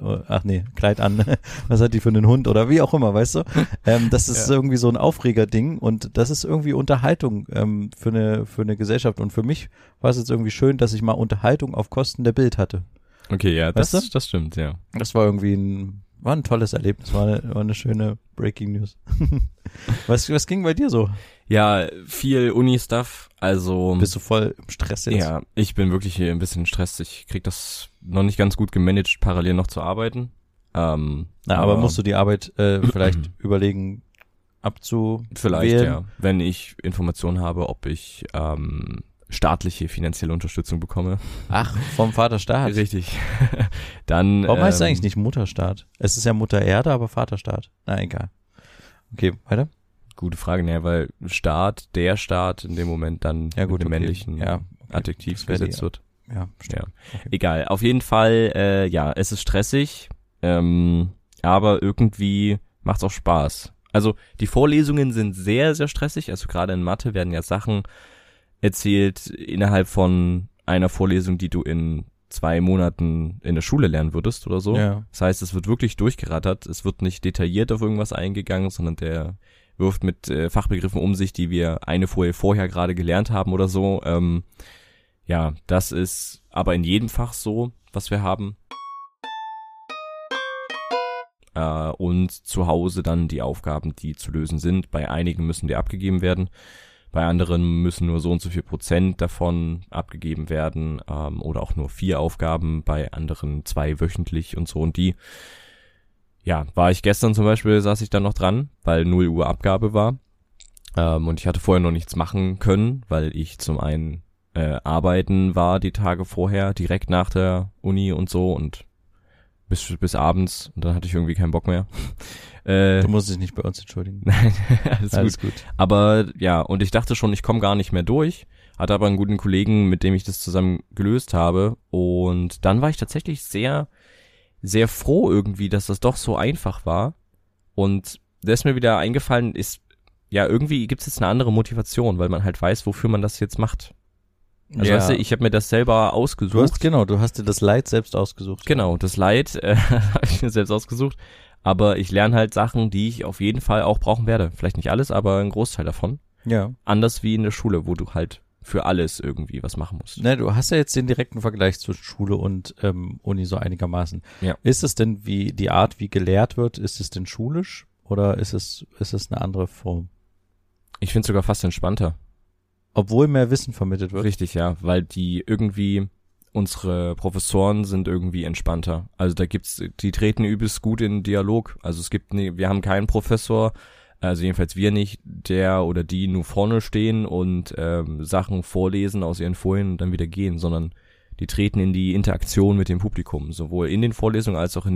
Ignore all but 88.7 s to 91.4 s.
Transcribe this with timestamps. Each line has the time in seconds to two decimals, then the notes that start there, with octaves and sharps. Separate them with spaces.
88.71 C#6
89.24 A5
89.89 D#5
90.31 C5 C#6 D6
90.70 D#5 C#6
90.91 B4 F5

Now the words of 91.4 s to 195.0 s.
Äh, und zu Hause dann die Aufgaben, die zu lösen sind. Bei einigen müssen die abgegeben werden. Bei anderen müssen nur so und so viel Prozent davon abgegeben werden ähm, oder auch nur vier Aufgaben, bei anderen zwei wöchentlich und so und die. Ja, war ich gestern zum Beispiel, saß ich dann noch dran, weil 0 Uhr Abgabe war. Ähm, und ich hatte vorher noch nichts machen können, weil ich zum einen äh, arbeiten war die Tage vorher, direkt nach der Uni und so und bis, bis abends und dann hatte ich irgendwie keinen Bock mehr. äh, Du musst dich nicht bei uns entschuldigen. Nein, alles, Alles gut. gut. Aber ja, und ich dachte schon, ich komme gar nicht mehr durch. Hatte aber einen guten Kollegen, mit dem ich das zusammen gelöst habe. Und dann war ich tatsächlich sehr, sehr froh irgendwie, dass das doch so einfach war. Und da ist mir wieder eingefallen, ist, ja, irgendwie gibt es jetzt eine andere Motivation, weil man halt weiß, wofür man das jetzt macht. Also Ja. weißt du, ich habe mir das selber Du ausgesucht. hast, genau, du hast dir das Leid selbst ausgesucht. Genau, das Leid äh, habe ich mir selbst ausgesucht. Aber ich lerne halt Sachen, die ich auf jeden Fall auch brauchen werde. Vielleicht nicht alles, aber ein Großteil davon. Ja. Anders wie in der Schule, wo du halt für alles irgendwie was machen musst. Ne, du hast ja jetzt den direkten Vergleich zwischen Schule und ähm, Uni so einigermaßen. Ja. Ist es denn wie die Art, wie gelehrt wird, ist es denn schulisch oder ist es ist es eine andere Form? Ich finde sogar fast entspannter. Obwohl mehr Wissen vermittelt wird. Richtig, ja, weil die irgendwie unsere Professoren sind irgendwie entspannter. Also da gibt's, die treten übelst gut in Dialog. Also es gibt, wir haben keinen Professor, also jedenfalls wir nicht, der oder die nur vorne stehen und ähm, Sachen vorlesen aus ihren Folien und dann wieder gehen, sondern die treten in die Interaktion mit dem Publikum, sowohl in den Vorlesungen als auch in